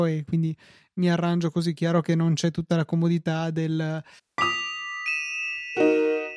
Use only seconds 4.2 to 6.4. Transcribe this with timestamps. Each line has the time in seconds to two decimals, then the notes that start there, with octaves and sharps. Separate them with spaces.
4.38 D6 D#6 B6 F7
5.06 D#7 E7
5.77 D#4 F#4 A#4